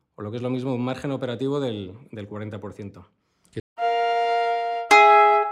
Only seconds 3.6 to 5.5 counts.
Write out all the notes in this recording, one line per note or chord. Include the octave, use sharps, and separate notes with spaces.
A#4 F5
G#4 E5